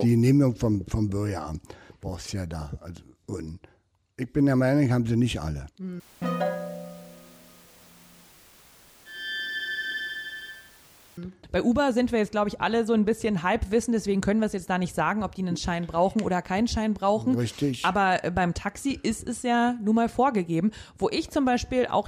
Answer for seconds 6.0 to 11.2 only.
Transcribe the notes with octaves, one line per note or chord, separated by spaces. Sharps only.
F3 B3 D#5
C5 D5 F#5
G6 A6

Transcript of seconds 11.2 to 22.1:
Bei Uber sind wir jetzt, glaube ich, alle so ein bisschen Halbwissen, deswegen können wir es jetzt da nicht sagen, ob die einen Schein brauchen oder keinen Schein brauchen. Richtig. Aber äh, beim Taxi ist es ja nun mal vorgegeben, wo ich zum Beispiel auch